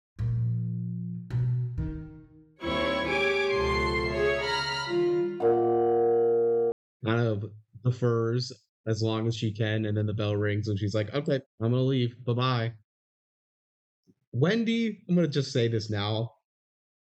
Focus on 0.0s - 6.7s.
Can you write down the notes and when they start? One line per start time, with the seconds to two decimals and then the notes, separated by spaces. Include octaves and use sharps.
0.19 A#2 F3
1.30 B2
1.78 D#3
2.63 D#2 G3 C4 E4 C#5 C#6
3.08 G#3 G4 C#5 G#5 D6
3.53 C#2 B2 F3 A4 C6 C7
4.10 G#4 C#5 E5
4.45 C#3 A#5 B5 F6 B6
4.86 D#3 G3 F4
5.40 A#2 F#5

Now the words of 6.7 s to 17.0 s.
kind of defers as long as she can, and then the bell rings, and she's like, "Okay, I'm gonna leave. Bye bye." Wendy, I'm gonna just say this now.